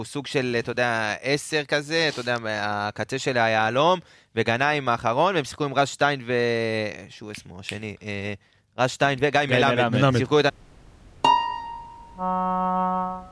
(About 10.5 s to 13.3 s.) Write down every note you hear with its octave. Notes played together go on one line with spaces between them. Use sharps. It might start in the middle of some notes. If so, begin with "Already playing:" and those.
A#5
F#3